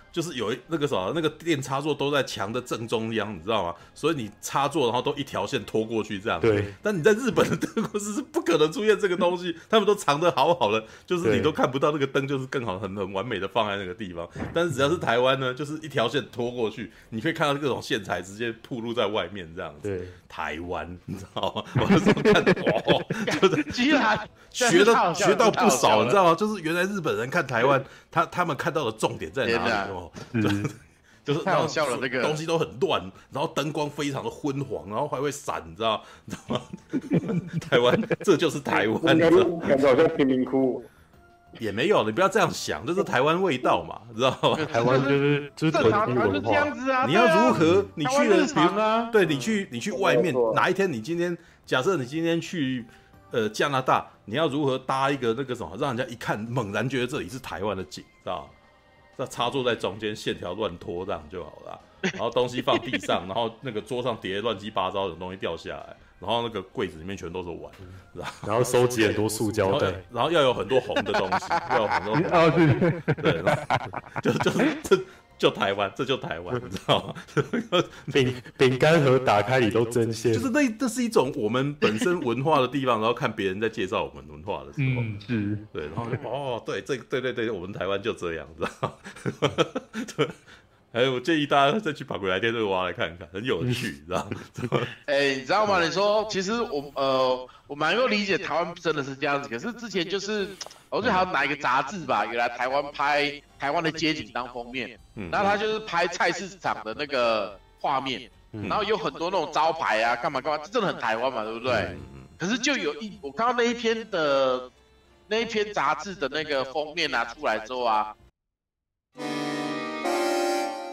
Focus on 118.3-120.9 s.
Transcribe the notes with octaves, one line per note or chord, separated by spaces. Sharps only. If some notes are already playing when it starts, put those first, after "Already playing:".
D3 A#3 B3 D#4 G4
C#4 D4 F4 G5